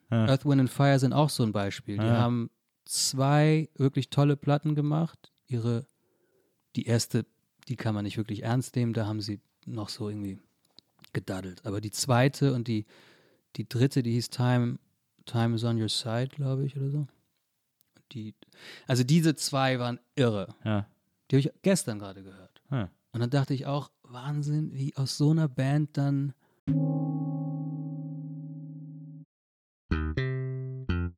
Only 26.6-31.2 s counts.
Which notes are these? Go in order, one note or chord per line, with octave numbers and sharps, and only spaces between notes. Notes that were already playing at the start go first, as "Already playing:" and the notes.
D#3 C4 C#4
D#2
C3
F2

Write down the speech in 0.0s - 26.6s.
Earth, Wind and Fire sind auch so ein Beispiel. Die Ja. haben zwei wirklich tolle Platten gemacht. Ihre, die erste, die kann man nicht wirklich ernst nehmen. Da haben sie noch so irgendwie gedaddelt. Aber die zweite und die, die dritte, die hieß Time, Time is on your side, glaube ich, oder so. Die, also diese zwei waren irre. Ja. Die habe ich gestern gerade gehört. Ja. Und dann dachte ich auch, Wahnsinn, wie aus so einer Band dann